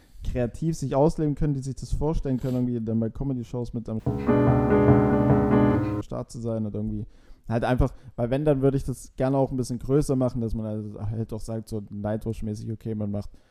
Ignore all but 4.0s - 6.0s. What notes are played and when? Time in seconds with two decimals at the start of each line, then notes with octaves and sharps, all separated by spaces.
4.06 C#2
4.27 B2 G#3 D4
4.47 C#2
4.68 B2 G#3 D4
4.88 C#2
5.09 B2 G#3 D4
5.30 C#2
5.50 B2 G#3 D4
5.70 G#2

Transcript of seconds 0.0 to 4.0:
kreativ sich ausleben können, die sich das vorstellen können, irgendwie dann bei Comedy-Shows mit am